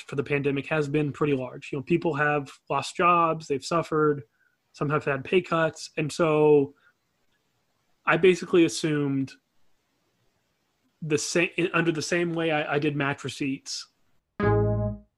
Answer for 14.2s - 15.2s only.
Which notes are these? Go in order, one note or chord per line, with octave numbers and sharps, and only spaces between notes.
A1 G#3